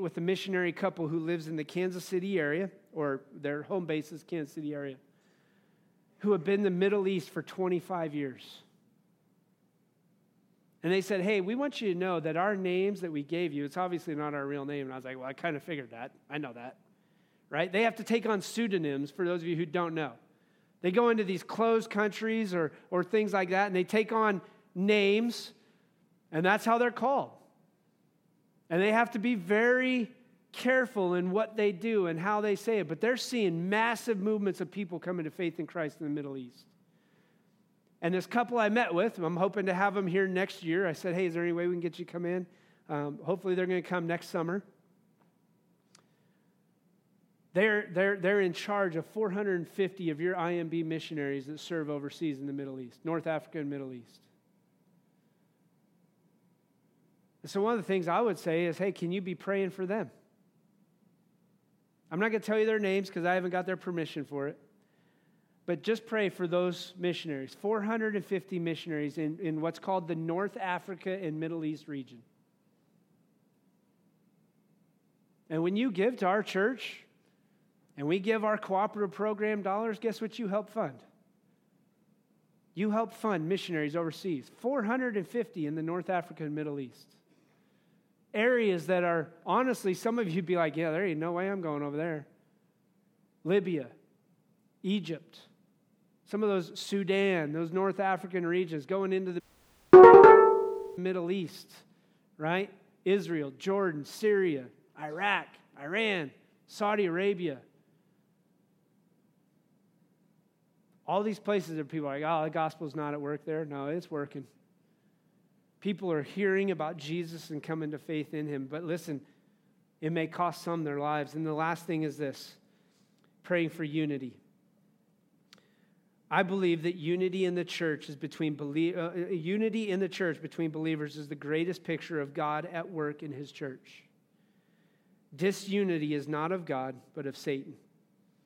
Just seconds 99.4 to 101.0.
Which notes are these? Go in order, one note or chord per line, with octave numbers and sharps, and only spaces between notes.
F#4
A#4
G4
A4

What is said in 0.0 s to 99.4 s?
with a missionary couple who lives in the Kansas City area, or their home base is Kansas City area, who have been in the Middle East for 25 years. And they said, Hey, we want you to know that our names that we gave you, it's obviously not our real name. And I was like, Well, I kind of figured that. I know that right? They have to take on pseudonyms for those of you who don't know. They go into these closed countries or, or things like that, and they take on names, and that's how they're called. And they have to be very careful in what they do and how they say it. But they're seeing massive movements of people coming to faith in Christ in the Middle East. And this couple I met with, I'm hoping to have them here next year. I said, hey, is there any way we can get you to come in? Um, hopefully, they're going to come next summer. They're, they're, they're in charge of 450 of your IMB missionaries that serve overseas in the Middle East, North Africa and Middle East. And so, one of the things I would say is hey, can you be praying for them? I'm not going to tell you their names because I haven't got their permission for it. But just pray for those missionaries 450 missionaries in, in what's called the North Africa and Middle East region. And when you give to our church, and we give our cooperative program dollars, guess what you help fund? You help fund missionaries overseas, 450 in the North Africa and Middle East. Areas that are, honestly, some of you'd be like, yeah, there ain't no way I'm going over there. Libya, Egypt, some of those Sudan, those North African regions going into the